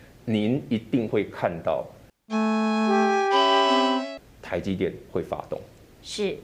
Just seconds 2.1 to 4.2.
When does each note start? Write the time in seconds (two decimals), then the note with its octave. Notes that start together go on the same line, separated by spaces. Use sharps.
2.31 A3 G#5
2.87 G4
3.32 C#4 E5 B5
3.69 C4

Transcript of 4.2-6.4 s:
台积电会发动。是。